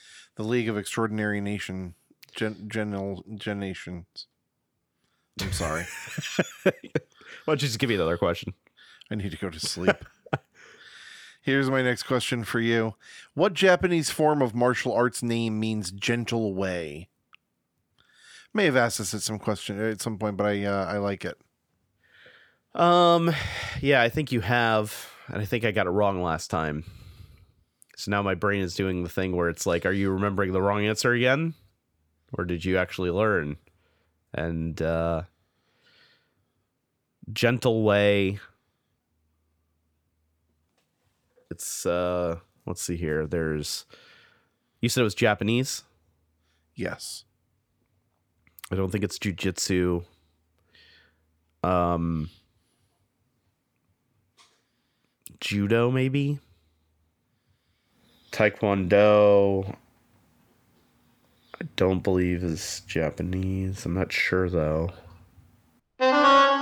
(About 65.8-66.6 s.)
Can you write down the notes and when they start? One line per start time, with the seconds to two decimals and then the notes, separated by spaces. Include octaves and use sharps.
66.01 C4
66.12 D4
66.23 C#4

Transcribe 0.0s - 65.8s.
the League of Extraordinary Nation Gen General Gen Nations. I'm sorry. Why don't you just give me another question? I need to go to sleep. Here's my next question for you. What Japanese form of martial arts name means gentle way? May have asked this at some question at some point, but I uh, I like it. Um, yeah, I think you have, and I think I got it wrong last time. So now my brain is doing the thing where it's like, are you remembering the wrong answer again, or did you actually learn? And uh, gentle way. It's uh, let's see here. There's, you said it was Japanese. Yes. I don't think it's jujitsu. Um, judo maybe. Taekwondo. I don't believe is Japanese. I'm not sure though.